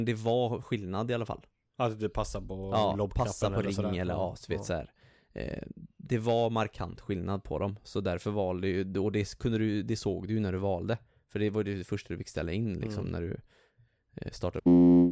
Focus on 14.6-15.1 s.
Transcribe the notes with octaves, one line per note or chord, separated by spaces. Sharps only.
F2